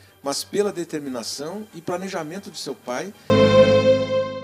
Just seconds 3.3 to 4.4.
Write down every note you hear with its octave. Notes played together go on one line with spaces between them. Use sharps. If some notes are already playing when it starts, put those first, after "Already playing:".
Already playing: G#1 G#2 F3 A3 C4 C5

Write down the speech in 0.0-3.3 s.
mas pela determinação e planejamento de seu pai,